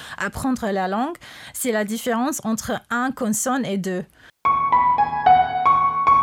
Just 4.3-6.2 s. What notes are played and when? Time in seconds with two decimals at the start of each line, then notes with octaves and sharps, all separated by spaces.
4.45 C#6
4.72 B5
4.98 G#5
5.26 F#5
5.66 C#6
6.07 C#6